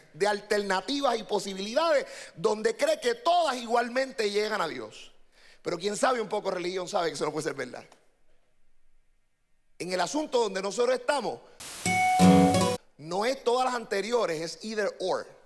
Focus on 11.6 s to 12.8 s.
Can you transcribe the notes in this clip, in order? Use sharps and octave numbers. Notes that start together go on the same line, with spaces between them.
F#5
F#2 E3 G#3
C#5
B4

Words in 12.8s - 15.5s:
no es todas las anteriores, es either or.